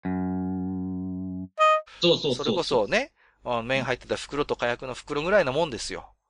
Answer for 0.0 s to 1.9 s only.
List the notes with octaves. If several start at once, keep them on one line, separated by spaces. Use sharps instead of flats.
F#2
D#5